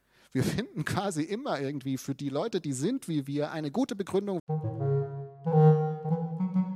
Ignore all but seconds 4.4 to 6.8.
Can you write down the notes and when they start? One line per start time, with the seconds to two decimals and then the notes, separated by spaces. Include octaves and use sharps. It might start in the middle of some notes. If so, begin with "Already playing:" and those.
4.49 D#3
4.64 A2
4.78 C#3
5.46 E3
5.52 D#3
6.04 D#3
6.10 E3
6.39 F#3
6.55 F#3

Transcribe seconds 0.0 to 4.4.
Wir finden quasi immer irgendwie für die Leute, die sind wie wir, eine gute Begründung,